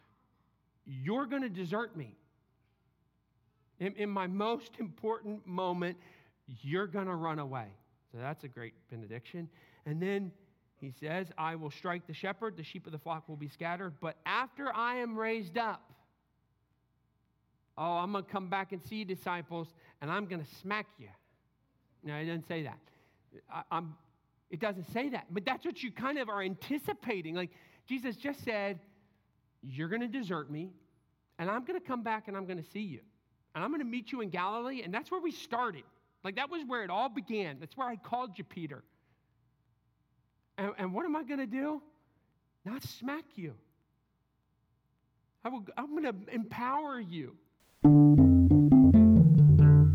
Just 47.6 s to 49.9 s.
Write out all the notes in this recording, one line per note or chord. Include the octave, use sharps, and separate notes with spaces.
D3 D4
F2 C4
D3 D4
C4
F2
A3
D3 E3
D3
F2
D3